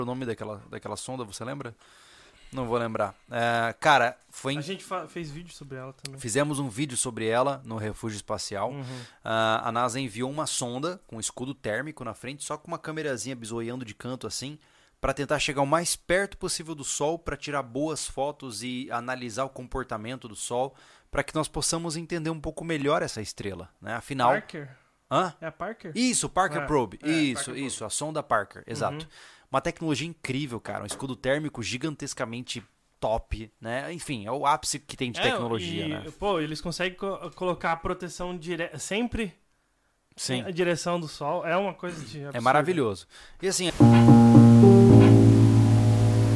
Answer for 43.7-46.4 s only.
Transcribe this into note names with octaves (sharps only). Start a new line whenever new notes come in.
A#2
A#2
A#2
G3
A1